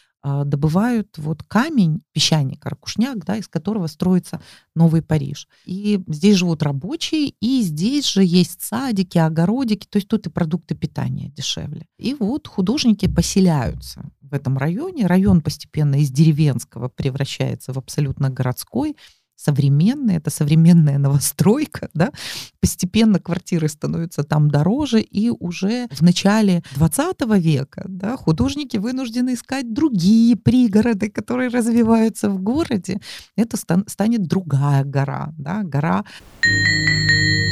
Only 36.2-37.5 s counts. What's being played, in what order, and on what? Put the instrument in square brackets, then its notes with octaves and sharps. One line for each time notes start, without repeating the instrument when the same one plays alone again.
[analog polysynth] G#1 F#2 D#3 F#3 [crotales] A#6
[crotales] B6
B6
A#6